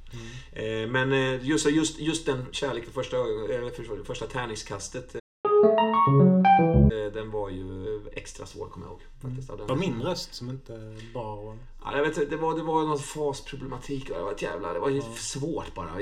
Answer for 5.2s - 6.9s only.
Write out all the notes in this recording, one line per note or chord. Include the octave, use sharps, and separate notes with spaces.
G#4
A3
A#5
C#6
C#3
F#3
G5
E3
C#2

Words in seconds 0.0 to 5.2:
Eh, Men eh, just, just, just den kärlek för första, eller för, första tärningskastet, eh,